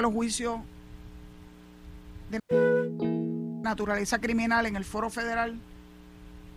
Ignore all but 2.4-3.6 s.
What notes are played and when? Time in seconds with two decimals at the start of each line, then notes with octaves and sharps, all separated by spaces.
2.51 E3 A#3 E4 G#4 B4
3.00 E3 A#3 E4 G#4